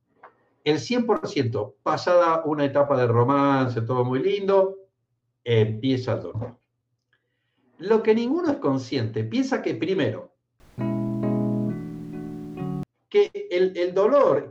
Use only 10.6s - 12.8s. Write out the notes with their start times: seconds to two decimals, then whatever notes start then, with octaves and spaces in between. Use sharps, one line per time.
10.78 B2 G#3 C#4 E4
11.23 B2 G#3 C#4 E4
11.67 E3 A3 D4 F#4
12.13 E3 A3 D4 F#4
12.57 D3 F#3 C#4 F#4